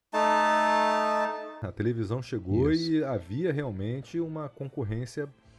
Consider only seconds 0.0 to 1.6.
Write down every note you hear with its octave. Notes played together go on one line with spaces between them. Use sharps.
A3 D#4 A5